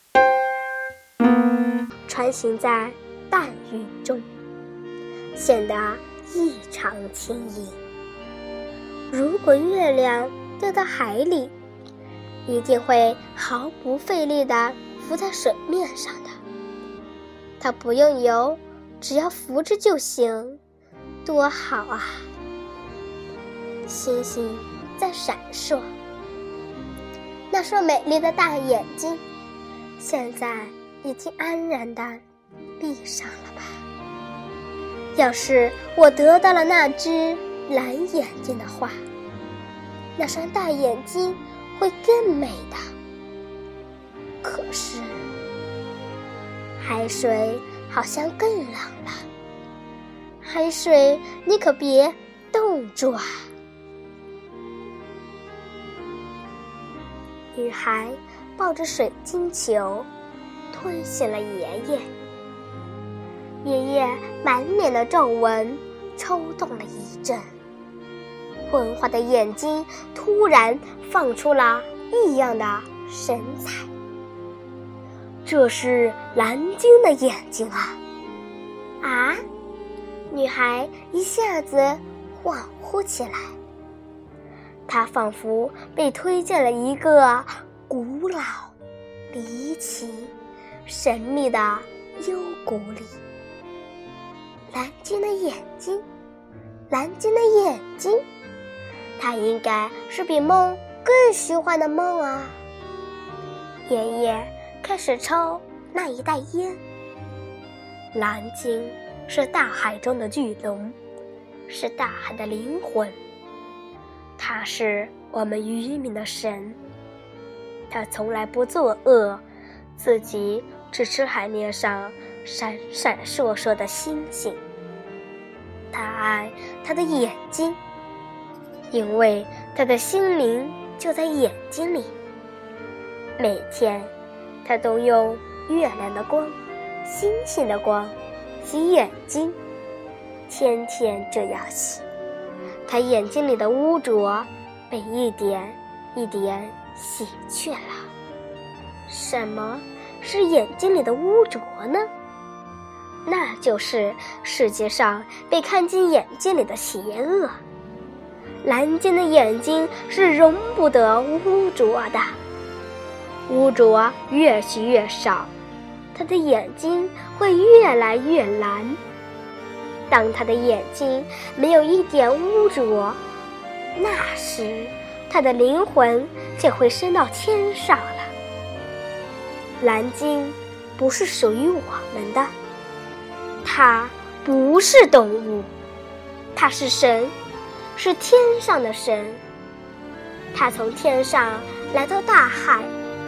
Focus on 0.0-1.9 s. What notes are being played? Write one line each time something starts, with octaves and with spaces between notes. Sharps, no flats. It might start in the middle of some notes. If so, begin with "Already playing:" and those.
C5 G5
A#3 B3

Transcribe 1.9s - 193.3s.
穿行在淡云中，显得异常轻盈。如果月亮掉到海里，一定会毫不费力地浮在水面上的。它不用游，只要扶着就行，多好啊！星星在闪烁，那双美丽的大眼睛，现在已经安然的闭上了吧？要是我得到了那只蓝眼睛的话，那双大眼睛会更美的。可是。海水好像更冷了。海水，你可别冻住啊！女孩抱着水晶球，推醒了爷爷。爷爷满脸的皱纹抽动了一阵，昏花的眼睛突然放出了异样的神采。这是蓝鲸的眼睛啊！啊！女孩一下子恍惚起来，她仿佛被推进了一个古老、离奇、神秘的幽谷里。蓝鲸的眼睛，蓝鲸的眼睛，它应该是比梦更虚幻的梦啊！爷爷。开始抽那一袋烟。蓝鲸是大海中的巨龙，是大海的灵魂。它是我们渔民的神。它从来不作恶，自己只吃海面上闪闪烁烁的星星。它爱它的眼睛，因为它的心灵就在眼睛里。每天。他都用月亮的光、星星的光洗眼睛，天天这样洗，他眼睛里的污浊被一点一点洗去了。什么是眼睛里的污浊呢？那就是世界上被看进眼睛里的邪恶。蓝鲸的眼睛是容不得污浊的。污浊越洗越少，他的眼睛会越来越蓝。当他的眼睛没有一点污浊，那时他的灵魂就会升到天上了。蓝鲸不是属于我们的，它不是动物，它是神，是天上的神，他从天上来到大海，